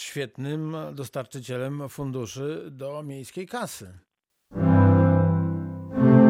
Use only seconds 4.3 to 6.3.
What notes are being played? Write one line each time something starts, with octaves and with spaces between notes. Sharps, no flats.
G2 E3 C4
C3 A3 C4